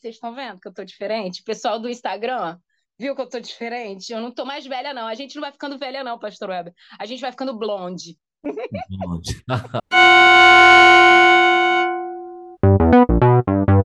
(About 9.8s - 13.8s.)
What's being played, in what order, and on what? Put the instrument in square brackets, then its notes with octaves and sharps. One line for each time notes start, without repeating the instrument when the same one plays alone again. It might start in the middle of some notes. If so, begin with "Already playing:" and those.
[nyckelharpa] F4 F#5
[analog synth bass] G2
E2
B3
A#1
B2
G2
G2